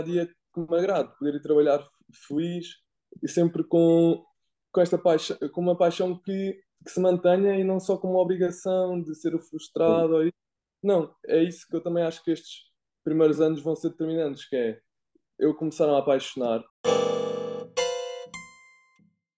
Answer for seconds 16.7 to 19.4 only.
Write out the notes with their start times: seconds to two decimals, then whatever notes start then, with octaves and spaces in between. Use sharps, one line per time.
16.85 A#2 E3 G#3 C4 D4
17.77 B4 C5 F5 A5 B5 C6
18.34 C6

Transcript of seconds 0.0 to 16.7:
a dia que me agrade, poder ir trabalhar feliz e sempre com, com esta paixão, com uma paixão que, que se mantenha e não só com uma obrigação de ser o frustrado. Não, é isso que eu também acho que estes primeiros anos vão ser determinantes, que é eu começaram a apaixonar,